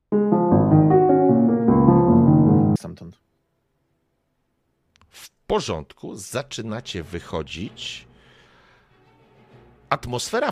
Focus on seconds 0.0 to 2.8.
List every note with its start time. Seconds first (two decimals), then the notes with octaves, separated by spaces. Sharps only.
0.12 G#3
0.32 F3
0.51 G#1
0.71 D#3
0.90 F#4
1.09 C#4
1.29 A#2
1.48 A#3
1.68 C#2
1.88 F3
2.08 F#1
2.26 D#3
2.46 G#2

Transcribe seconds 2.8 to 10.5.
stamtąd. Porządku, zaczynacie wychodzić. Atmosfera